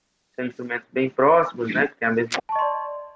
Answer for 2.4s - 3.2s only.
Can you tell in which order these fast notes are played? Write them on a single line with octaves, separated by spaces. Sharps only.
A5 C#6 D#5 C6 D5